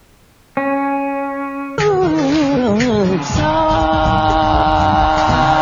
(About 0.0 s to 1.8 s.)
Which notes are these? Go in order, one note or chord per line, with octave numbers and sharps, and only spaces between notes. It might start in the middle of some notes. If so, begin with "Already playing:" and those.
C#4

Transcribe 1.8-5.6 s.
嗯嗯